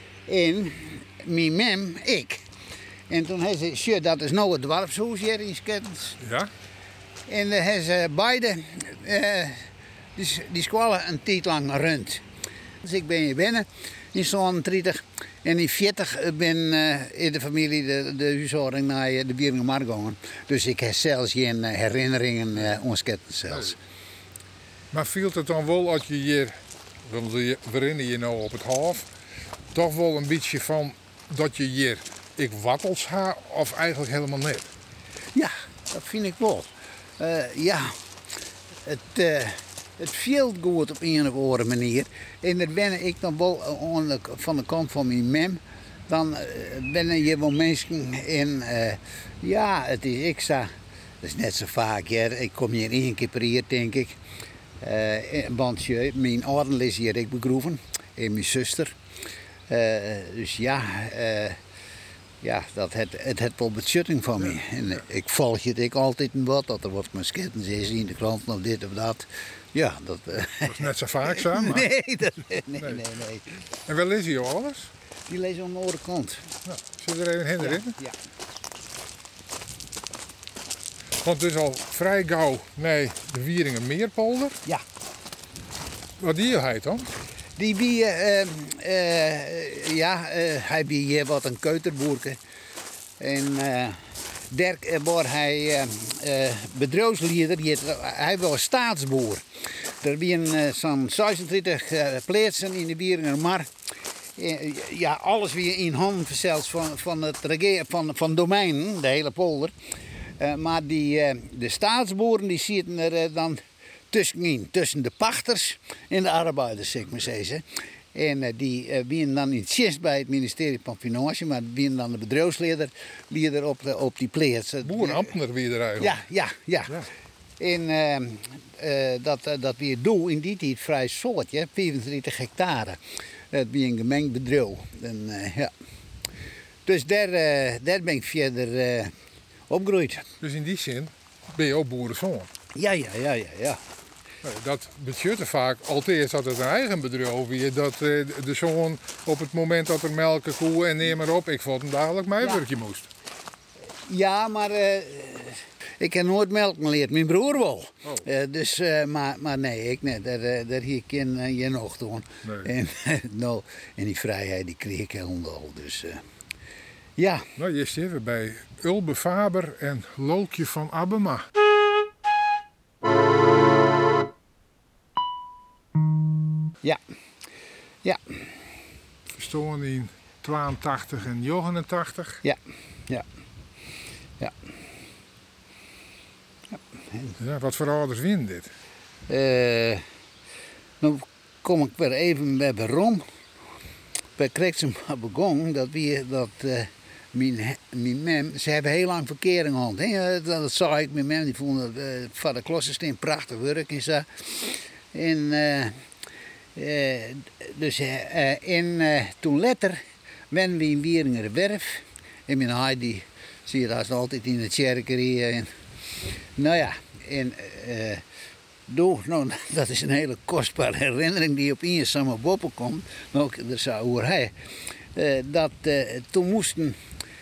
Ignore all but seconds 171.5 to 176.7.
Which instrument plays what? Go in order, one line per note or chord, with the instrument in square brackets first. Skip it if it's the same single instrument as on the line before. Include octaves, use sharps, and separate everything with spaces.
[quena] G#4
G#5
[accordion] A2 C#3 A3 F4 A4 B5
[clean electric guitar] B5
D#3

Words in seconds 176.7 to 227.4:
ja. Ja, Verstoren in 82 en 89. ja, ja. Ja, wat voor ouders winnen dit? Eh, nou kom ik weer even bij Rom. Bij Kreksem begon dat, wie, dat eh, mijn, mijn mem, ze hebben heel lang verkering gehad. Dat, dat zag ik, mijn mem, die vonden uh, Vader Klossensteen prachtig werk en zo. En, eh, dus, eh, en eh, toen later werden we in Wieringer Werf. En mijn haai die zie je is altijd in de kerkerie. En, nou ja, en eh, door, nou, dat is een hele kostbare herinnering die op in samen boppen komt. Nou, dat zou. Eh, dat eh, toen moesten